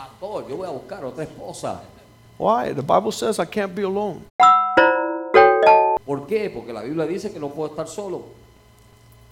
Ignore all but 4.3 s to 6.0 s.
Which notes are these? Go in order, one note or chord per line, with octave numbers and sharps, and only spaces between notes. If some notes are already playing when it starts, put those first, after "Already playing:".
F#5 B5 E6
E4 F4 C5 D5 A#5
F#4 A4 C#5 G5
D#5 A5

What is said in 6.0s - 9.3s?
¿Por qué? Porque la Biblia dice que no puedo estar solo.